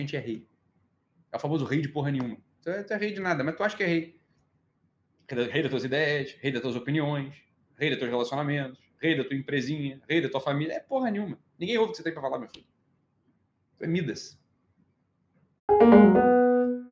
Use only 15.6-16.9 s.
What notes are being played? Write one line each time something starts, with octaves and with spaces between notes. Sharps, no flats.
G#4
A#3
G#3
F#3
B3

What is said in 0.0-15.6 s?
que a gente é rei. É o famoso rei de porra nenhuma. Tu é, tu é rei de nada, mas tu acha que é rei. Rei das tuas ideias, rei das tuas opiniões, rei dos teus relacionamentos, rei da tua empresinha, rei da tua família. É porra nenhuma. Ninguém ouve o que você tem para falar, meu filho. É Midas.